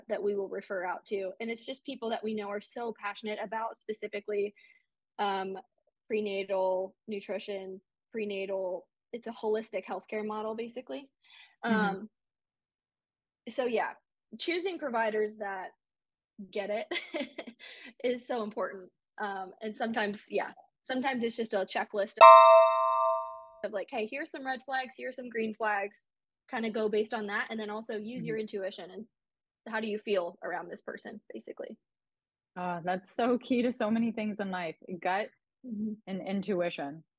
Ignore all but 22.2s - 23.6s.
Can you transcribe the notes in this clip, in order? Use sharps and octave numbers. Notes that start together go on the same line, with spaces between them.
E5 A#5 C6 D6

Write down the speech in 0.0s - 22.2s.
that we will refer out to, and it's just people that we know are so passionate about specifically um, prenatal nutrition, prenatal. It's a holistic healthcare model, basically. Mm-hmm. Um, so yeah, choosing providers that get it is so important. Um, and sometimes, yeah, sometimes it's just a checklist